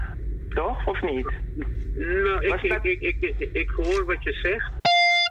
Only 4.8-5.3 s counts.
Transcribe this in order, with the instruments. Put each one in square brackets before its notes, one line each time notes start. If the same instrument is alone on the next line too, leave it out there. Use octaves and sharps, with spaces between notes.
[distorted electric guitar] F5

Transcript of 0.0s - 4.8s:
Toch, of niet? Nou, ik, ik, ik, ik, ik, ik hoor wat je zegt.